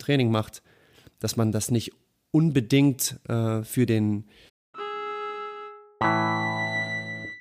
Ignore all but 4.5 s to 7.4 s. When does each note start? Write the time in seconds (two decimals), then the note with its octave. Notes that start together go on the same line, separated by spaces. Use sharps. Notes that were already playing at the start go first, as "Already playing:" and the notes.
4.75 G#4 E6
6.01 A2 E3 B6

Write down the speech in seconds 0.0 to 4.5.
Training macht, dass man das nicht unbedingt äh, für den